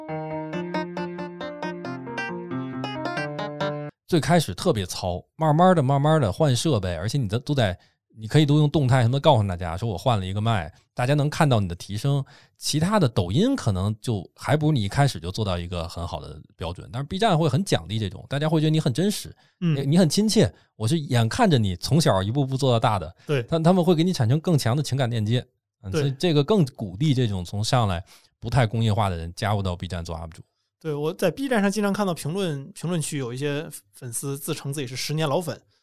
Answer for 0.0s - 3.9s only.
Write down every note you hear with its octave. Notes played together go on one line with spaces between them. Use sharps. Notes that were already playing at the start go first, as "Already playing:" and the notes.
Already playing: D#4
D#3
D#4
F3 D4
F3 D#4
F3 D4
F3 D4
C4 D4
F3 D#4
C3 F4
A#3
G4
F3
C3
C3
G#4
D#4
F4
D3 G4
D3 G#3
D3 G3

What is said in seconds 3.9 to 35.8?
最开始特别糙，慢慢的、慢慢的换设备，而且你的都在，你可以都用动态什么告诉大家，说我换了一个麦，大家能看到你的提升。其他的抖音可能就还不如你一开始就做到一个很好的标准，但是 B 站会很奖励这种，大家会觉得你很真实，你嗯，你很亲切，我是眼看着你从小一步步做到大的，对他他们会给你产生更强的情感链接，所以这个更鼓励这种从上来 不太工业化的人加入到 B 站做 UP 主。对，我在 B 站上经常看到评论评论区有一些粉丝自称自己是十年老粉，